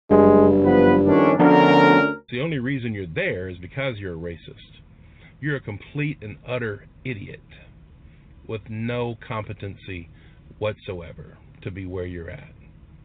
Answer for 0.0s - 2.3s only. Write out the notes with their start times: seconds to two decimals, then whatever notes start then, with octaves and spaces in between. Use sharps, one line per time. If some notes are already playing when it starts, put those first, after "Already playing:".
0.11 F#1 G2 G#3
0.64 F3 B3 B4
1.07 F2 D#3 C#4 D4
1.39 D2 D3 F3 B3 C#4 D4 A#4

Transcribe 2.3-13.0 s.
the only reason you're there is because you're a racist. You're a complete and utter idiot with no competency whatsoever to be where you're at.